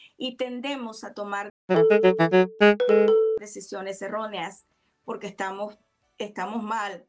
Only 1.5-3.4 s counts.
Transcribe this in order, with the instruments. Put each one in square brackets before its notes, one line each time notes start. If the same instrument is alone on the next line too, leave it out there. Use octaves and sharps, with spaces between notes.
[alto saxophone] F#3
[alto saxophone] E3 [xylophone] A4
[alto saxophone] G#3
F#3
E3
F#3
G#3
[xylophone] B4
[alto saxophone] G#3 [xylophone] A4
[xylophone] A4